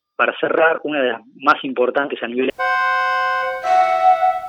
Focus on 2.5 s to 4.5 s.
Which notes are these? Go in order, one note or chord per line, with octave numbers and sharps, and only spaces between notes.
C5 F#5
E5 F#5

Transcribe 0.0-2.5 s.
para cerrar, una de las más importantes a nivel